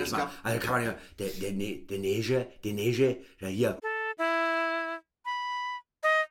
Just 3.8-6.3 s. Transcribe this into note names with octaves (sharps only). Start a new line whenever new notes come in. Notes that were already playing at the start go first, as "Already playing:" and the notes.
A4
E4
B5
D#5